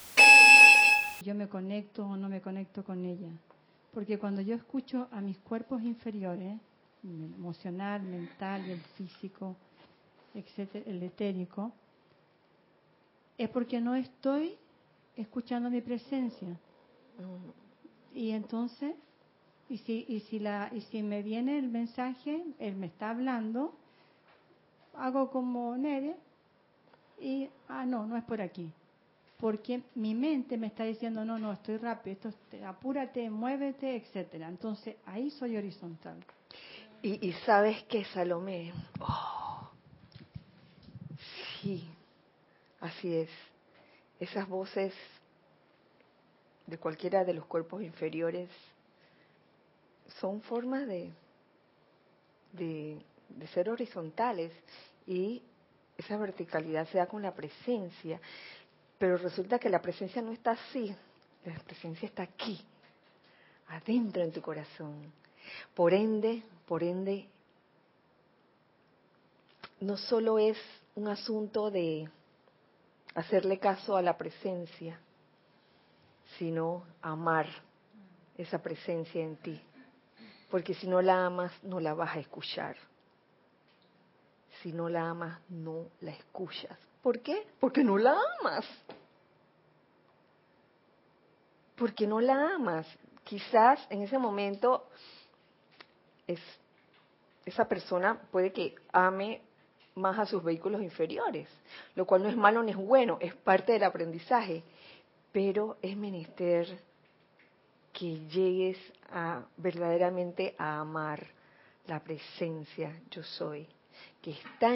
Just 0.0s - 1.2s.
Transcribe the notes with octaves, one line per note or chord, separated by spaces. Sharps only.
G#5 E7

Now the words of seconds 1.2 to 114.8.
yo me conecto o no me conecto con ellas. Porque cuando yo escucho a mis cuerpos inferiores, emocional, mental, el físico, etcétera, el etérico, es porque no estoy escuchando mi presencia. Y entonces, y si, y si, la, y si me viene el mensaje, él me está hablando, hago como Nere y, ah, no, no es por aquí. Porque mi mente me está diciendo, no, no, estoy rápido, esto, apúrate, muévete, etcétera. Entonces, ahí soy horizontal. Y, y sabes que Salomé, oh, sí, así es. Esas voces de cualquiera de los cuerpos inferiores son formas de, de, ser horizontales y esa verticalidad se da con la presencia, pero resulta que la presencia no está así, la presencia está aquí, adentro en tu corazón. Por ende, por ende, no solo es un asunto de hacerle caso a la presencia, sino amar esa presencia en ti. Porque si no la amas, no la vas a escuchar. Si no la amas, no la escuchas. ¿Por qué? Porque no la amas. Porque no la amas. Quizás en ese momento es, esa persona puede que ame más a sus vehículos inferiores, lo cual no es malo ni es bueno, es parte del aprendizaje pero es menester que llegues a verdaderamente a amar la presencia yo soy, que está